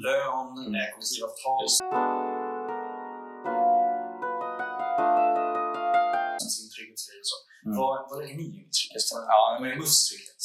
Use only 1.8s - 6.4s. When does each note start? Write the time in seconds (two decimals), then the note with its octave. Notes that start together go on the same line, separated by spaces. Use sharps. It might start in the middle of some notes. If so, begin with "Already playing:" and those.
Already playing: F#4
1.91 G#3 B3 D4 A4
2.68 A#4
3.44 F#3 A#3 D4 F4 B4
4.22 B4
4.41 D#5
4.59 F#5
4.79 F5
4.98 A3 D4 F4 D#5
5.17 E5
5.36 D#5
5.55 D#5
5.74 F5
5.94 F5
6.13 G5